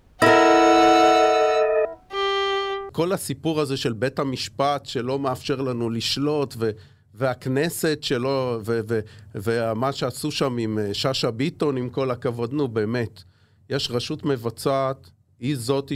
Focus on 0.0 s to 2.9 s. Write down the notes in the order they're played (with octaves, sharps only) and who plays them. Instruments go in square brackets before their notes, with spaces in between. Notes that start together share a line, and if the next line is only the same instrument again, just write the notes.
[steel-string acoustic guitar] E4 A#4 [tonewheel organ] A4 D#5 [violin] F#5 E6
[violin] G4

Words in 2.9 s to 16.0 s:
כל הסיפור הזה של בית המשפט שלא מאפשר לנו לשלוט, ו, והכנסת שלא, ו, ו, ומה שעשו שם עם אה, שאשא ביטון, עם כל הכבוד, נו באמת. יש רשות מבצעת, היא זאתי